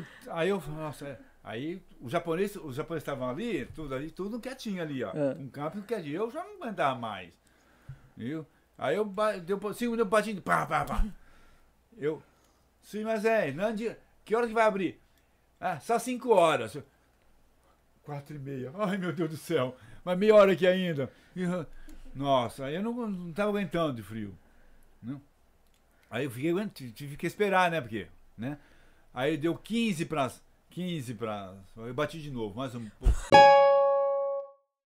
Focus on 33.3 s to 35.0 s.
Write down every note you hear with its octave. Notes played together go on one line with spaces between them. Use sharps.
C#5 G#5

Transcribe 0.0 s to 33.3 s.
aí eu, nossa, aí os japoneses, os japoneses estavam ali, tudo ali, tudo quietinho ali, ó. É. Um campo quietinho. Eu já não aguentava mais. Viu? Aí eu deu cinco minutos batindo, pá, pá, pá. Eu, sim, mas é, não adi- que hora que vai abrir? Ah, só cinco horas. Eu, Quatro e meia. Ai, meu Deus do céu. Mas meia hora aqui ainda. Nossa, aí eu não, não tava aguentando de frio. Não? Aí eu fiquei, tive que esperar, né? Porque, né? Aí deu 15 para 15 para Eu bati de novo, mais um pouco.